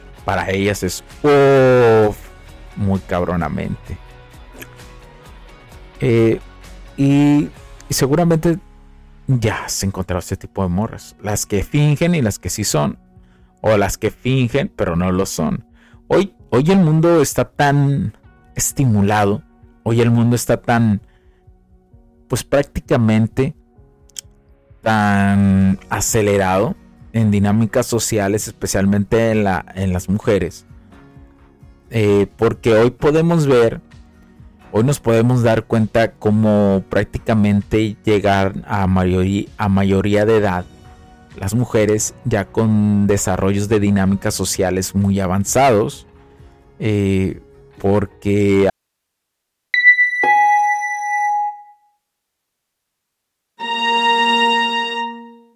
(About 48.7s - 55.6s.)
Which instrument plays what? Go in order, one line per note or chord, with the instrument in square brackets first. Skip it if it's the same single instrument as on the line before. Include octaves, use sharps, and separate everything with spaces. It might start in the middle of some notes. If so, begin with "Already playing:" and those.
[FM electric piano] B6
[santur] G#5
[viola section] A#3 A#5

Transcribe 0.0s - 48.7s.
para ellas es muy cabronamente. Eh, y, seguramente ya se encontrado este tipo de morras. Las que fingen y las que sí son. O las que fingen pero no lo son. Hoy, hoy el mundo está tan estimulado. Hoy el mundo está tan, pues prácticamente tan acelerado en dinámicas sociales, especialmente en, la, en las mujeres. Eh, porque hoy podemos ver Hoy nos podemos dar cuenta cómo prácticamente llegar a mayoría, de edad las mujeres ya con desarrollos de dinámicas sociales muy avanzados, eh, porque